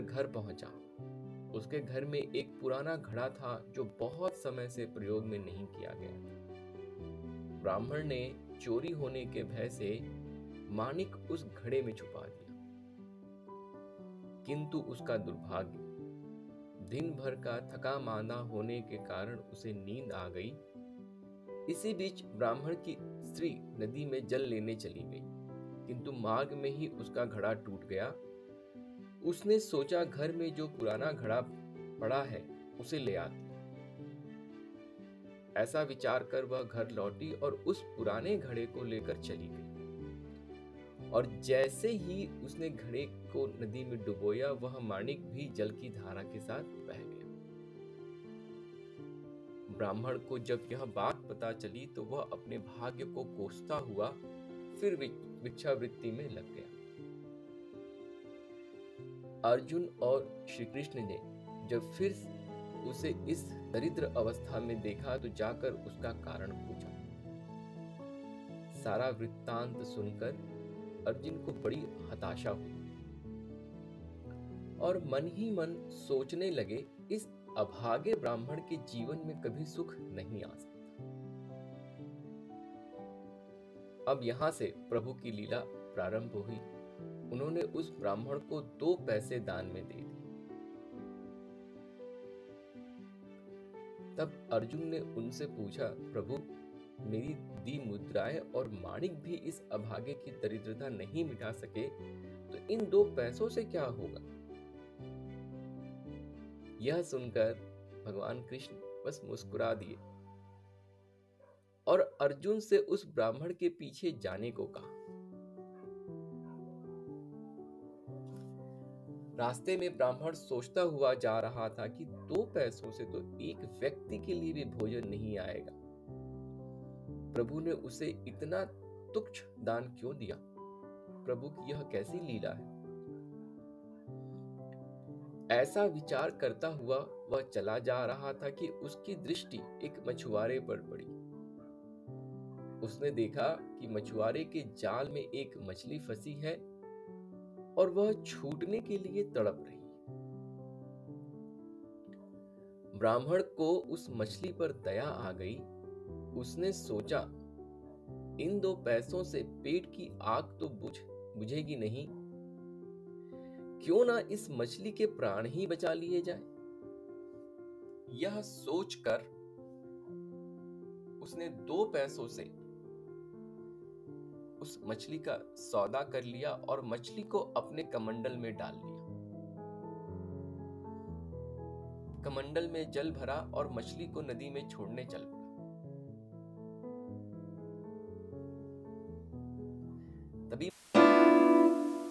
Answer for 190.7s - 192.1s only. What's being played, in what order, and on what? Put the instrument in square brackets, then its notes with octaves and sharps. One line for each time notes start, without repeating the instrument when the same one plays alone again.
[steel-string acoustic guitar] B3 D4 E4 F4